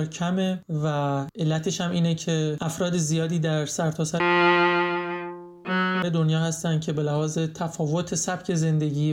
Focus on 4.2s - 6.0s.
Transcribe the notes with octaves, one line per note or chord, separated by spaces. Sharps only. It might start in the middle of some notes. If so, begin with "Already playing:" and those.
Already playing: F3
F#3